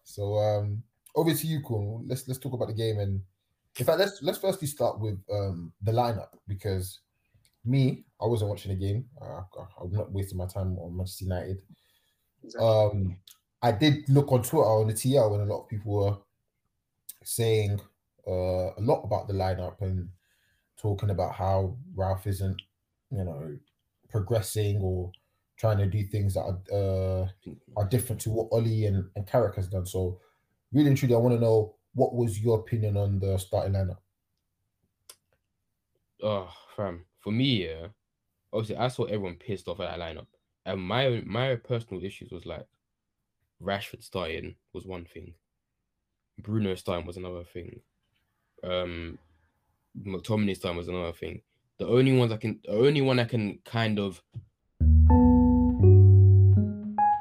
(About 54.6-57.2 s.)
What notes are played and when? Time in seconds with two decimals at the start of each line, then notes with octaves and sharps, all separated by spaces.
54.81 D#2
55.10 B1 F2 B3 A5
55.80 G2 F#4
56.57 G#3
56.98 G#5